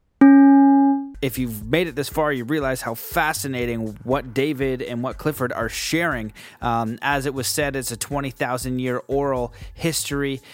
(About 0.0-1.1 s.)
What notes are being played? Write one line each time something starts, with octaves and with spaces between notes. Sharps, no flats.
C#4